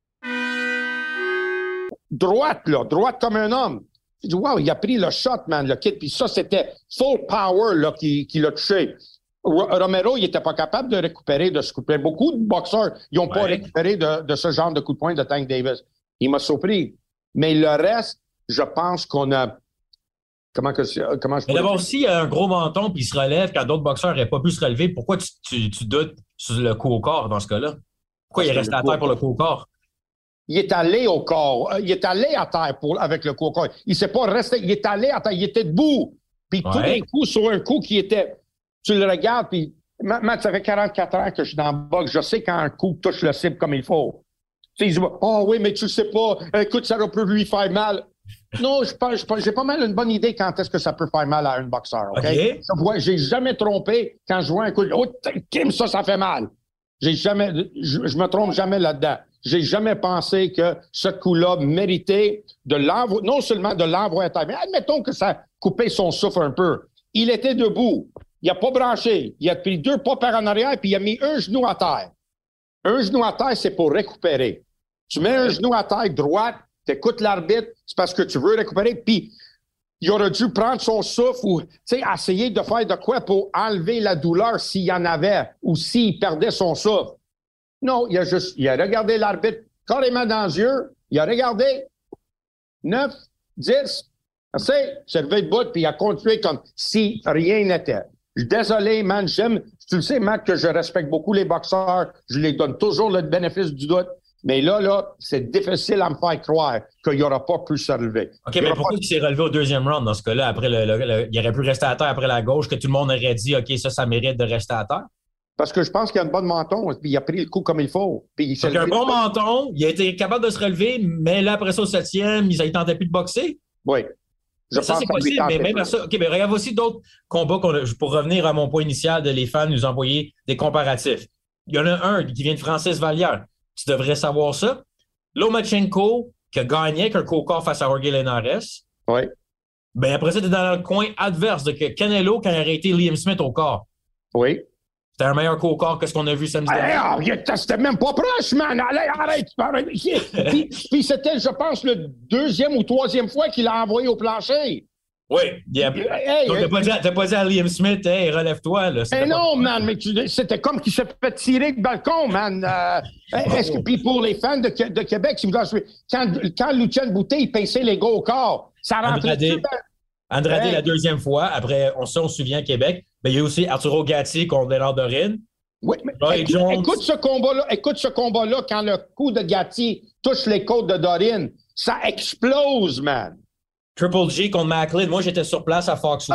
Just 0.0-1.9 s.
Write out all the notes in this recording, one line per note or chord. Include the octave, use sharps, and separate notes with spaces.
B3 D#4 B4
F#4 G#4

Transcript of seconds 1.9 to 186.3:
droite, là, droite comme un homme. J'ai dit, wow, il a pris le shot, man, le kid. Puis ça, c'était full power, là, qui, qui l'a touché. Romero, il était pas capable de récupérer de ce coup de poing. Beaucoup de boxeurs, ils ont pas récupéré de, de, ce genre de coup de poing de Tank Davis. Il m'a surpris. Mais le reste, je pense qu'on a Comment que comment je Mais d'abord, s'il y a un gros menton puis il se relève quand d'autres boxeurs n'auraient pas pu se relever, pourquoi tu, tu, tu, doutes sur le coup au corps dans ce cas-là? Pourquoi il est resté à terre pour le coup au corps? Il est allé au corps. Euh, il est allé à terre pour, avec le coup au corps. Il s'est pas resté. Il est allé à terre. Il était debout. Puis tous les coups sur un coup qui était. Tu le regardes, puis Matt, ça fait 44 ans que je suis dans le box. Je sais quand un coup touche le cible comme il faut. Tu sais, oh oui, mais tu sais pas. Écoute, ça peut lui faire mal. Non, j'ai pas mal une bonne idée quand est-ce que ça peut faire mal à un boxeur. OK? okay. J'ai jamais trompé quand je vois un coup. Oh, Kim, ça, ça fait mal. J'ai jamais, je, je, me trompe jamais là-dedans. J'ai jamais pensé que ce coup-là méritait de l'envoyer, non seulement de l'envoyer à terre, mais admettons que ça coupait son souffle un peu. Il était debout. Il a pas branché. Il a pris deux pas par en arrière puis il a mis un genou à terre. Un genou à terre, c'est pour récupérer. Tu mets un genou à terre droite, t'écoutes l'arbitre, c'est parce que tu veux récupérer, puis il aurait dû prendre son souffle ou essayer de faire de quoi pour enlever la douleur s'il y en avait ou s'il perdait son souffle. Non, il a juste, il a regardé l'arbitre carrément dans les yeux, il a regardé 9, 10, assez, s'est levé de bout, puis il a continué comme si rien n'était. Désolé, man, j'aime, tu le sais, Matt, que je respecte beaucoup les boxeurs, je les donne toujours le bénéfice du doute. Mais là, là, c'est difficile à me faire croire qu'il n'aura pas pu se relever. OK, mais pourquoi il s'est relevé au deuxième round dans ce cas-là? Après le, il aurait pu rester à terre après la gauche, que tout le monde aurait dit OK, ça, ça mérite de rester à terre? Parce que je pense qu'il a un bon menton, puis il a pris le coup comme il faut. Puis il a un bon menton, il a été capable de se relever, mais là, après ça, au septième, il ne tentait plus de boxer? Oui. Je ça, c'est possible, mais même à ça. OK, mais regarde aussi d'autres combats qu'on a, pour revenir à mon point initial de les fans nous envoyer des comparatifs. Il y en a un qui vient de Francis Vallière. Tu devrais savoir ça. Lomachenko, qui a gagné avec un co-corps face à Jorge Linares. Oui. Ben, après ça, t'es dans le coin adverse de que Canelo qui a arrêté Liam Smith au corps. Oui. C'était un meilleur co-corps que ce qu'on a vu samedi dernier. C'était même pas proche, man. Allez, arrête. puis, puis c'était, je pense, le deuxième ou troisième fois qu'il l'a envoyé au plancher. Oui. Hey, Donc, t'as pas, dit, pas dit à Liam Smith, hey, relève-toi, là. Eh non, man, mais c'était comme qu'il s'est fait tirer de balcon, man. Euh, est-ce que, puis pour les fans de, de Québec, si quand, quand Lucien Boutet, il pinçait les gars au corps, ça rentrait Andrade, Andrade la deuxième fois, après, on, on se souvient, Québec, mais il y a aussi Arturo Gatti contre Léonard Dorine. Oui, mais écoute, ce combat-là, écoute ce combat-là, quand le coup de Gatti touche les côtes de Dorin, ça explose, man. Triple G contre Macklin. Moi, j'étais sur place à Foxwoods.